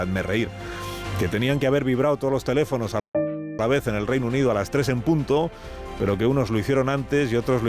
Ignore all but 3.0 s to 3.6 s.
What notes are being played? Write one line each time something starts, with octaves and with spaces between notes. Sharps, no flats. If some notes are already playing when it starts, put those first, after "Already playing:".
D#3 D5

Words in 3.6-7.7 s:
la vez en el Reino Unido a las 3 en punto, pero que unos lo hicieron antes y otros lo